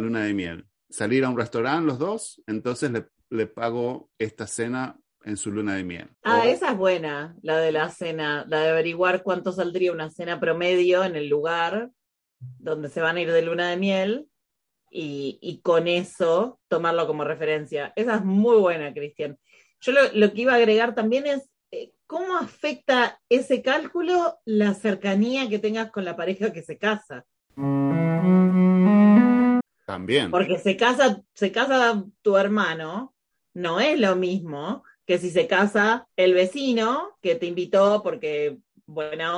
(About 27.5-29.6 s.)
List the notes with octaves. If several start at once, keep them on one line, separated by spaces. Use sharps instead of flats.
C#3
E3
F#3
F#3
G#3
B3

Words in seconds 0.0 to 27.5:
luna de miel? Salir a un restaurante los dos, entonces le, le pago esta cena en su luna de miel. Ah, esa es buena, la de la cena, la de averiguar cuánto saldría una cena promedio en el lugar donde se van a ir de luna de miel y, y con eso tomarlo como referencia. Esa es muy buena, Cristian. Yo lo, lo que iba a agregar también es ¿cómo afecta ese cálculo la cercanía que tengas con la pareja que se casa?